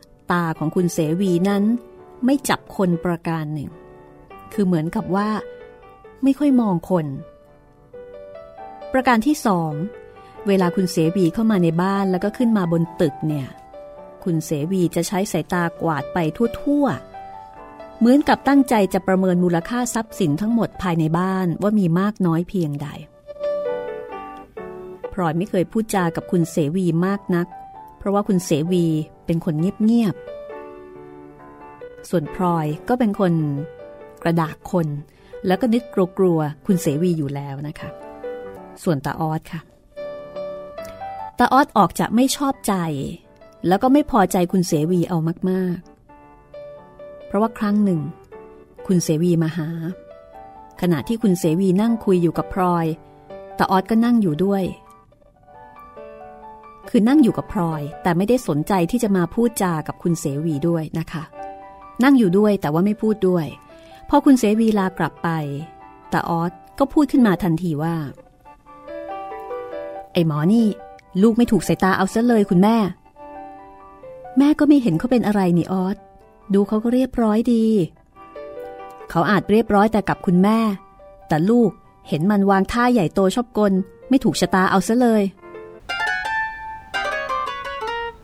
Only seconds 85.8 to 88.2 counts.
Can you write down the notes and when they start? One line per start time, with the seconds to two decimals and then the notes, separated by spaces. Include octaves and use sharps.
85.89 F5 G5
86.00 A5
86.07 F#5 G#5
86.25 G5 A5
86.94 B3 E4 G4 F5 G5
87.05 D5
87.11 C#5 D#5
87.29 C5 D5
87.46 B4 C#5
87.65 B4 C#5
87.81 A4
87.87 A#4